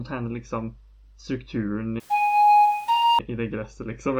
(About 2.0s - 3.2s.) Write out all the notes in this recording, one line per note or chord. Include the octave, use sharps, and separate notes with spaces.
G#5
A#5